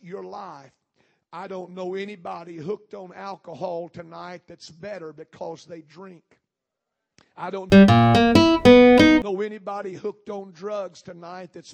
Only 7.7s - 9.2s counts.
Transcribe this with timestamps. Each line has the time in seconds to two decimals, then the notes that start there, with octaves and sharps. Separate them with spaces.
7.72 G3
7.88 A#2
8.15 A#3
8.35 E4
8.65 B3
8.99 D#4